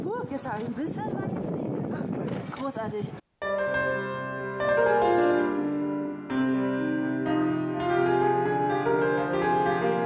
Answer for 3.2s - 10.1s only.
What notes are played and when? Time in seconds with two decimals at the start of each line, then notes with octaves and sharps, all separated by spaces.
3.42 G3 D5
3.58 C5
3.67 C3
3.74 C5
3.90 G3
4.14 C3
4.37 G3
4.60 A#2 D5
4.69 C5
4.77 A#4
4.86 G3 G#4
5.02 F4
5.10 A#2
5.18 D4
5.34 G3
5.58 D3
5.82 G3
6.05 D3
6.30 C3 C4
6.54 G3
6.78 D#3
7.02 C3
7.26 F3 D#4
7.50 C3
7.74 F3
7.80 F4
7.90 G4
7.98 C3
8.06 G#4
8.22 F3 G#4
8.45 D3 G#4
8.69 F3 G4
8.86 A#4
8.94 D3
9.01 C5
9.17 F3 C5
9.33 G4
9.42 C3 G#4
9.66 F3 G4
9.81 A#3
9.90 C3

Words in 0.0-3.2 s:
Uh, jetzt habe ich ein bisschen Großartig.